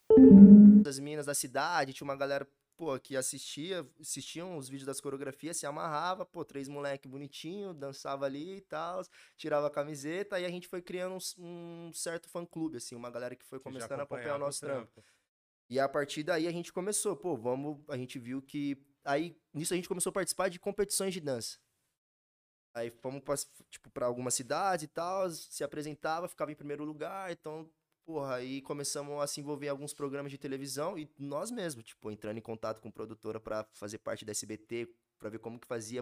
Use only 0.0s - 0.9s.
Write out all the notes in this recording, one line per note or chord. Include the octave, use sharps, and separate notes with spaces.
A4
C4
G#4
G3
G#3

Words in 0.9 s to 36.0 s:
as meninas da cidade, tinha uma galera, pô, que assistia, assistiam os vídeos das coreografias, se amarrava, pô, três moleque bonitinho, dançava ali e tal, tirava a camiseta, e a gente foi criando um, um certo fã-clube, assim, uma galera que foi começando a acompanhar o nosso trampo. E a partir daí a gente começou, pô, vamos, a gente viu que aí nisso a gente começou a participar de competições de dança. Aí fomos pra, tipo para algumas cidades e tal, se apresentava, ficava em primeiro lugar, então, porra, aí começamos a se envolver em alguns programas de televisão e nós mesmos, tipo, entrando em contato com produtora pra fazer parte da SBT, pra ver como que fazia